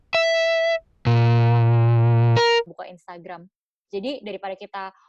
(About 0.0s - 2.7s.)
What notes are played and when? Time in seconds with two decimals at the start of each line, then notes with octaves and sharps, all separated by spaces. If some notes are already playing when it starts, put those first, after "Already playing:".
0.15 E5
1.06 A#2
2.37 A#4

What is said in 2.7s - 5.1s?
buka Instagram. Jadi daripada kita